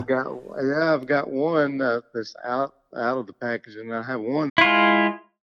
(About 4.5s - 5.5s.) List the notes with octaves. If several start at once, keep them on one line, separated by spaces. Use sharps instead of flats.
G#3 E4 F4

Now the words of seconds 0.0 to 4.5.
I've got yeah, I've got one uh, that's out out of the package, and I have one